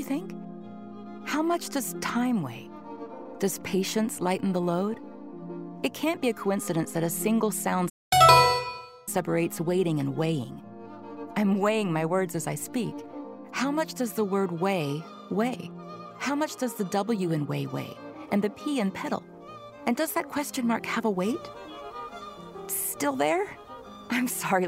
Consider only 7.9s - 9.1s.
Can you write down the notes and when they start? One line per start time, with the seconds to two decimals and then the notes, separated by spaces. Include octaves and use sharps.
8.12 F#5
8.21 E5
8.29 B4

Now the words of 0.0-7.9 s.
think? How much does time weigh? Does patience lighten the load? It can't be a coincidence that a single sound